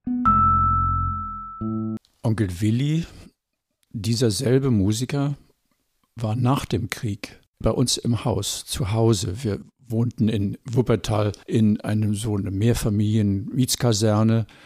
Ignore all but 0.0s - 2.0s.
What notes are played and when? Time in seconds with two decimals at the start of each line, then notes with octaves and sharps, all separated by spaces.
0.07 B3
0.25 F1 G#3 E6
1.61 A2